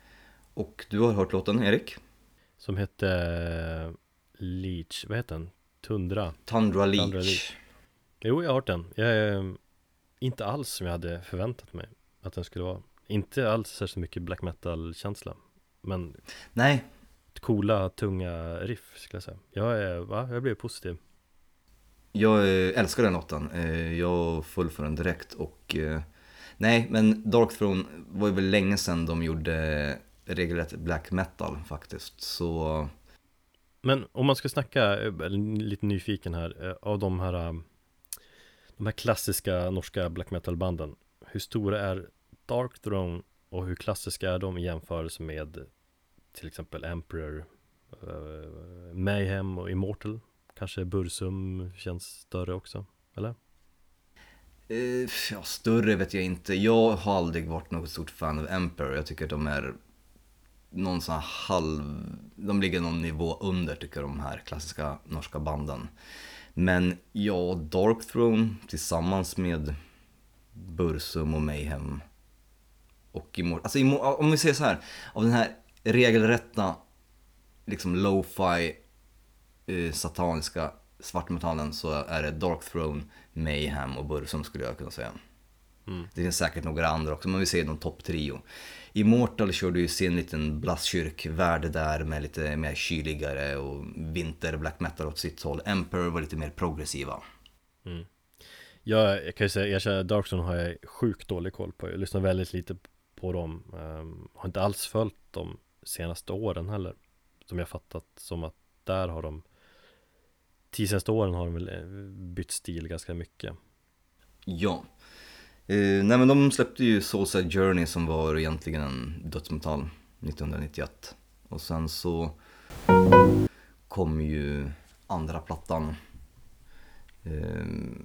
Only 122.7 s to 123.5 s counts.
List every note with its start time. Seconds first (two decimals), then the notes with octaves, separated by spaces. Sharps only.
122.89 F#2 A#4
123.06 G#1
123.12 B4
123.24 D#3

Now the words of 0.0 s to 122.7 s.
Och du har hört låten, Erik? Som hette eh, Leech, vad heter den? Tundra Tundra Leech. Tundra Leech. Jo, jag har hört den. Jag är eh, inte alls som jag hade förväntat mig att den skulle vara. Inte alls särskilt mycket black metal-känsla. Men Nej, coola, tunga riff skulle jag säga. Jag är, va? Jag blev positiv. Jag eh, älskar den låten. Eh, Jag föll för den direkt och Nej, men Dark Throne var ju väl länge sedan de gjorde regelrätt black metal faktiskt. Så Men om man ska snacka, lite nyfiken här, av de här de här klassiska norska black metal banden Hur stora är Dark Throne och hur klassiska är de i jämförelse med till exempel Emperor uh, Mayhem och Immortal Kanske Bursum känns större också, eller? Uh, ja, större vet jag inte. Jag har aldrig varit något stort fan av Emperor. Jag tycker att de är någon sån här halv... De ligger någon nivå under tycker jag de här klassiska norska banden. Men ja, Dark Throne tillsammans med Bursum och Mayhem och Immortal. Alltså om vi säger så här, av den här regelrätta liksom lo-fi eh, sataniska svartmetallen så är det Dark Throne, Mayhem och Bursum skulle jag kunna säga. Mm. Det finns säkert några andra också, men vi säger någon topp trio. Immortal körde ju sin liten blastkyrkvärld där med lite mer kyligare och vinter black metal åt sitt håll. Emperor var lite mer progressiva. Mm. Jag, jag kan ju säga, jag känner Darkstone har jag sjukt dålig koll på Jag lyssnar väldigt lite på dem um, Har inte alls följt de senaste åren heller Som jag fattat som att där har de Tio senaste åren har de väl eh, bytt stil ganska mycket Ja. Eh, nej men de släppte ju Soulside Journey som var egentligen en dödsmetall 1991. Och sen så